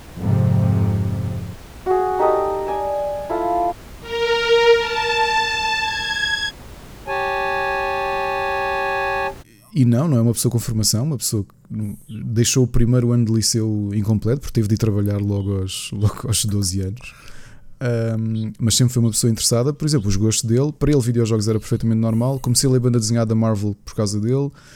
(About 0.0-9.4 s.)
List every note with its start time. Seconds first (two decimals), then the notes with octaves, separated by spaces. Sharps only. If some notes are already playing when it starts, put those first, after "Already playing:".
0.18 F2 G#2 C3
1.86 F#4 G#4
2.19 D#4 G4 A4 D#5
2.67 D5 G#5 E6
3.29 E4 F4 A4
4.01 A#4
4.78 A5
5.78 G#6
7.08 G4 C#5 G#5 A5